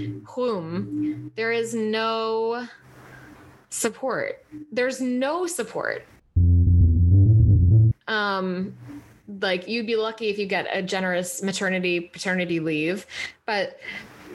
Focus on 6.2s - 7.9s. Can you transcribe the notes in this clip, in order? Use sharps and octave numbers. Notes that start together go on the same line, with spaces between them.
F2
F2
E2
F2
G2
A2
E2
G2
F2
A2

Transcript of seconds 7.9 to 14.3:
um like you'd be lucky if you get a generous maternity paternity leave. But